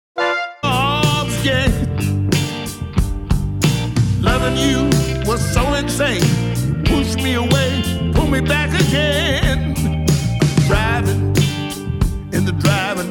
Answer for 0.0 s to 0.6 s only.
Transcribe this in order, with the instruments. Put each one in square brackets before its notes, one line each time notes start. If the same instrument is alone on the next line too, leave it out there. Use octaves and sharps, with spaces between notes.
[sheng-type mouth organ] F4 B4 D5 A5 [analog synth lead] F5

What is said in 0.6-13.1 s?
arms again. Loving you was so insane. Push me away, pull me back again. Driving in the driving